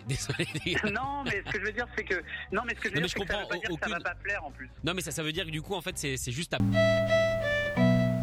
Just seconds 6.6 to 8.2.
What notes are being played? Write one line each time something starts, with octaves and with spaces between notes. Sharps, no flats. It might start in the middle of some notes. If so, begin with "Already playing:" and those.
Already playing: A2 G3 C#4
E5
E5
D5
B2 F#3 B3 E5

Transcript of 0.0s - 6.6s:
Désolé. non, mais ce que je veux dire, c'est que non, mais ce que je veux Non, dire, c'est que ça veut comprends, pas dire que ça va pas plaire en plus. Non, mais ça, ça veut dire que du coup, en fait, c'est c'est juste ta